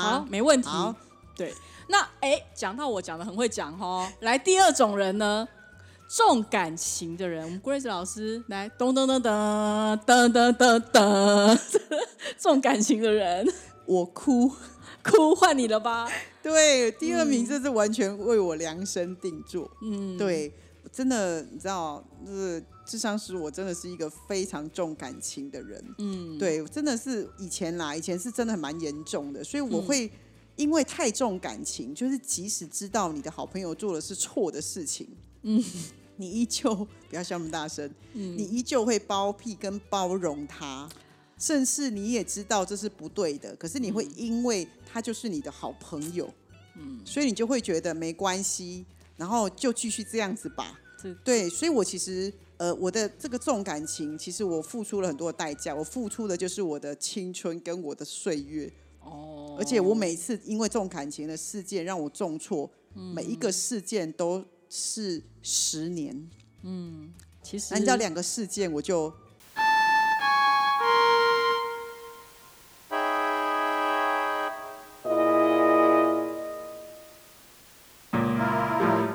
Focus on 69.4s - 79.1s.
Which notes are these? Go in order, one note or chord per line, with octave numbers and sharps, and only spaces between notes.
A5
G#5 C#6
A#4 C6
D#4 G#4 C#5 E5 G5 B5
A#2 E4 G#4 D#5
C#2 A#2 A#3
E4 F4 A#4
A2 F3 G3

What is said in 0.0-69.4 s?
好，没问题。好对，那哎，讲到我讲的很会讲哦，来第二种人呢，重感情的人，我们 Grace 老师来，噔噔噔噔噔噔噔噔，重感情的人，我哭。哭换你了吧？对，第二名这是完全为我量身定做。嗯，对，真的，你知道，就是智商师，我真的是一个非常重感情的人。嗯，对，真的是以前啦，以前是真的蛮严重的，所以我会因为太重感情，就是即使知道你的好朋友做的是错的事情，嗯，你依旧不要笑那么大声，嗯你依旧会包庇跟包容他。甚至你也知道这是不对的，可是你会因为他就是你的好朋友，嗯，所以你就会觉得没关系，然后就继续这样子吧。对，所以我其实呃，我的这个重感情，其实我付出了很多代价，我付出的就是我的青春跟我的岁月。哦，而且我每次因为重感情的事件让我重挫，每一个事件都是十年。嗯，其实按照两个事件我就。